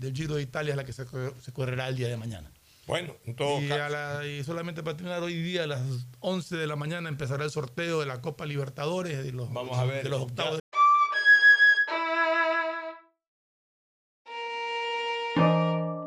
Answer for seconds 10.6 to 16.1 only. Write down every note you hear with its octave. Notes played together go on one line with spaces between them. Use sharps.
D6
G#6
E4
A#4
E3 D4 C5 D#5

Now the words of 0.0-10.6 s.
del Giro de Italia, es la que se correrá el día de mañana. Bueno, en todo y, caso. a la- y solamente para terminar hoy día a las 11 de la mañana empezará el sorteo de la Copa Libertadores de los, Vamos a ver, de los octavos